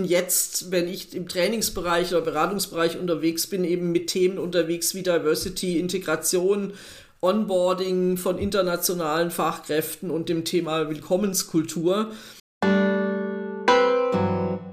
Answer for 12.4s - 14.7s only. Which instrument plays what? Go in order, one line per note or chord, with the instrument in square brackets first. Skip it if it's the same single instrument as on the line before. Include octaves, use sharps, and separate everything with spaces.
[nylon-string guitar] G3 A3 [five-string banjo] D4
[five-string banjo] C4 B4
[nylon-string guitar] G2 E3 F#3